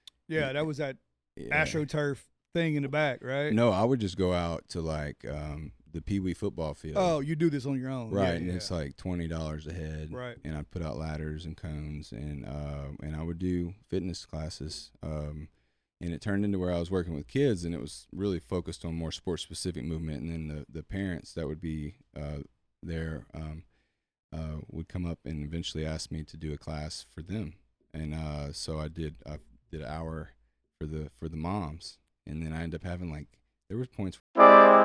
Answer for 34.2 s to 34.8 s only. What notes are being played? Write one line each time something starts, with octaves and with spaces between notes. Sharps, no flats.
G#3 C4 E4 G4 D5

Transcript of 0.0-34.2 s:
Yeah, that was that Yeah. AstroTurf thing in the back, right? No, I would just go out to like um the Pee Wee football field. Oh, you do this on your own, Right, Yeah, and yeah. it's like twenty dollars a head. Right. and I'd put out ladders and cones, and uh, and I would do fitness classes. Um, and it turned into where I was working with kids, and it was really focused on more sports specific movement. And then the the parents that would be uh, there um, uh, would come up and eventually ask me to do a class for them. And uh, so I did. I did an hour for the for the moms, and then I ended up having like there was points